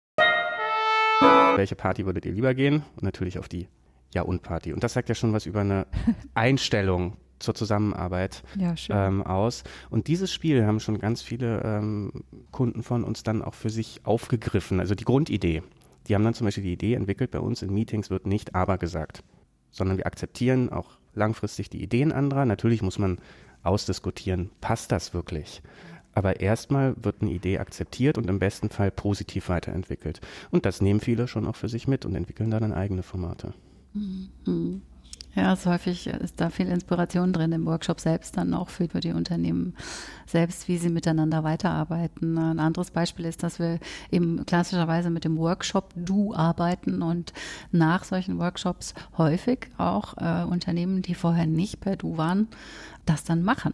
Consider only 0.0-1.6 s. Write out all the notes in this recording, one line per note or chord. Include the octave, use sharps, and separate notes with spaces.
D#5 F5
A4
C#4 E4 B4 D6 D#6